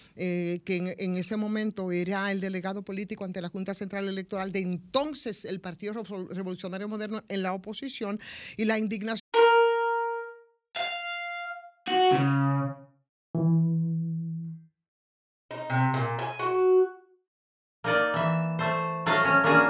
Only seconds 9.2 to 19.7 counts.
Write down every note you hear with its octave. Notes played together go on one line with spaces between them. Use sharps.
A#4
F5
F#4
C#3
E3
D#4
C3
A#2
G#5
F#4
A#3 D#4 D5
E3 E5
A3 C5
F#3 A3 F#4 D#5 F5
C#4
A#3 C#4 D4 F#4 G#4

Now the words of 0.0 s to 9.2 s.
eh, que en, ese momento era el delegado político ante la Junta Central Electoral de entonces el Partido Revol- Revolucionario Moderno en la oposición y la indignación